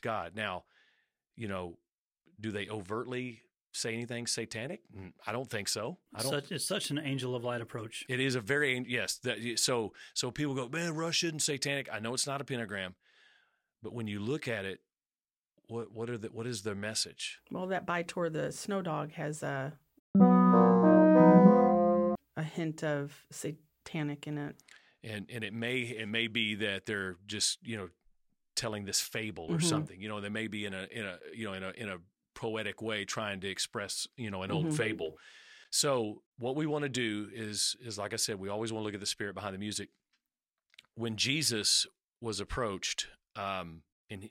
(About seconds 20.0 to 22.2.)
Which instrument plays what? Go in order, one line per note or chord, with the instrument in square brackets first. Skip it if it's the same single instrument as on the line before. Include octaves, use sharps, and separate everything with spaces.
[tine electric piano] G3
[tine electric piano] F#3 [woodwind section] B3
[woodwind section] A#2
D#4
B3
[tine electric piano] F3
F#3
G3
[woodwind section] F3 [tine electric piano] G#3